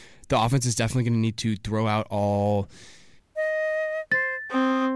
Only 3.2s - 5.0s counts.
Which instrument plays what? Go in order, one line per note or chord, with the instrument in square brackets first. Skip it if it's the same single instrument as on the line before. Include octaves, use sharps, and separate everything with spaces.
[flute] D#5
[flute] C5 [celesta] A6
[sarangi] C4 [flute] D#6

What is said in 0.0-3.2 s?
the offense is definitely going to need to throw out all